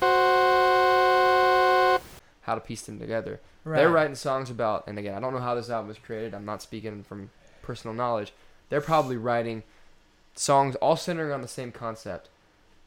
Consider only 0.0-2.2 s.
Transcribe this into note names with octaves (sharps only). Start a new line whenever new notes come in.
F#4 C5